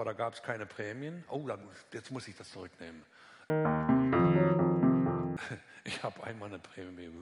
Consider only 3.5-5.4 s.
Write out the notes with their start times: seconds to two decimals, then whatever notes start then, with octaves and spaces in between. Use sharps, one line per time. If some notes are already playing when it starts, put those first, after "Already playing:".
Already playing: D#3
3.65 D#2
3.89 C3
4.12 F2
4.19 F3
4.24 D#3
4.35 F#3
4.59 F2
4.83 C3
5.06 F2